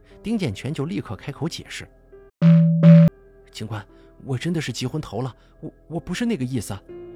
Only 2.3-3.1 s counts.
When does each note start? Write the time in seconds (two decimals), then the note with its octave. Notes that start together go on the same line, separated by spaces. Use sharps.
2.42 E3
2.83 E3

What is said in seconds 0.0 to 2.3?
丁建全就立刻开口解释